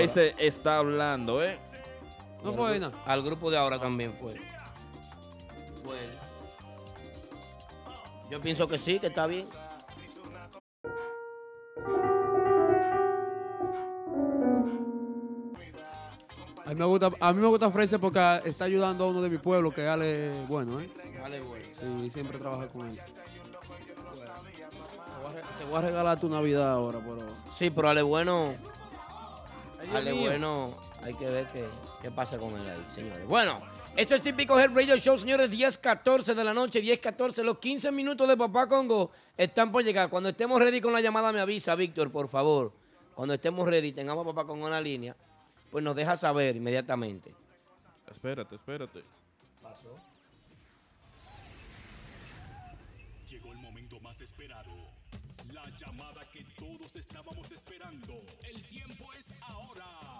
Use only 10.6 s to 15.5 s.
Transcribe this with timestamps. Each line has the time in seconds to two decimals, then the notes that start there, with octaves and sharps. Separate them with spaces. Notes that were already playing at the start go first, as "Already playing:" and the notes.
10.84 A#4
11.77 A#4
11.85 G4
11.94 F#4
12.03 G4
12.22 G4
12.34 F#4
12.45 G4
12.57 E4
12.68 F#4
12.92 G4
13.60 F#4
14.07 E4
14.14 C#4
14.18 D4
14.30 C#4
14.41 B3
14.53 A#3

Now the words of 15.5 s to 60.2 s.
A mí me gusta, a mí me gusta Fraser porque está ayudando a uno de mi pueblo que Ale bueno, ¿eh? Dale, bueno. Sí, siempre trabaja con él. Te voy a re- Te voy a regalar tu Navidad ahora, pero... Sí, pero Ale Bueno. Ale. Bueno, hay que ver qué, qué pasa con él ahí, señores. Bueno, esto es típico Head Radio Show, señores. 10-14 de la noche, 10-14. Los 15 minutos de Papá Congo están por llegar. Cuando estemos ready con la llamada, me avisa, Víctor, por favor. Cuando estemos ready, tengamos a Papá Congo en la línea, pues nos deja saber inmediatamente. Espérate, espérate. Llegó el momento más esperado. La llamada que todos estábamos esperando. El tiempo es ahora.